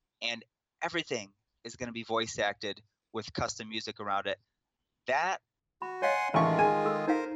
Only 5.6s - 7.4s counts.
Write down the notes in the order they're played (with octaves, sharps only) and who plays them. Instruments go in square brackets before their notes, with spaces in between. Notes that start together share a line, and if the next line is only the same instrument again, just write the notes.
[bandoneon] F#4 [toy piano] B5
[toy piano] C#5 D#5 F5 [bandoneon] F#5 G#5 C6
[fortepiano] A1 C#6 [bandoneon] D#3 G#3 F4 [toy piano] F5 G#5 A5
[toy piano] G#4 [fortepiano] G#5
[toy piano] A4 E6
[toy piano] D#4 F5 [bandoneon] A#4 C5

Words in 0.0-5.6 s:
and everything is going to be voice acted with custom music around it. That,